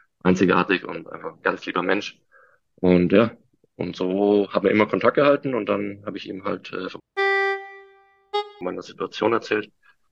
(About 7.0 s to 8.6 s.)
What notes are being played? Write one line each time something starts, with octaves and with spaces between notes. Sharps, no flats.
G4
G#4